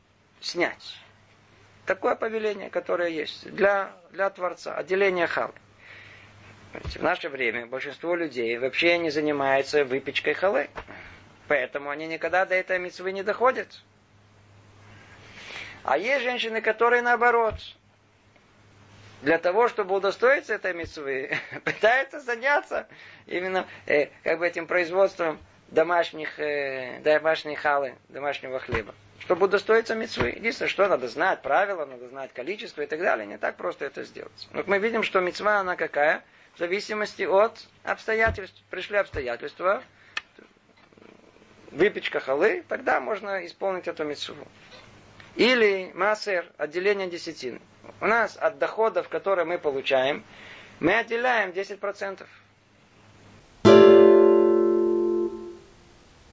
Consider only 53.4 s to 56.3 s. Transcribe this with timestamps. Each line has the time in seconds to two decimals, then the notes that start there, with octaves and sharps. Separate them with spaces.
53.65 A3 F4 G4 C#5 D5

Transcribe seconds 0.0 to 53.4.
снять. Такое повеление, которое есть для, для Творца. Отделение халы. В наше время большинство людей вообще не занимается выпечкой халы. Поэтому они никогда до этой митцвы не доходят. А есть женщины, которые наоборот, для того, чтобы удостоиться этой митцвы, пытаются заняться именно э, как бы этим производством домашних, э, домашней халы, домашнего хлеба. Чтобы удостоиться митцвы. Единственное, что надо знать правила, надо знать количество и так далее. Не так просто это сделать. Вот мы видим, что митцва она какая? В зависимости от обстоятельств. Пришли обстоятельства, выпечка халы, тогда можно исполнить эту митцву. Или массер, отделение десятины. У нас от доходов, которые мы получаем, мы отделяем 10%.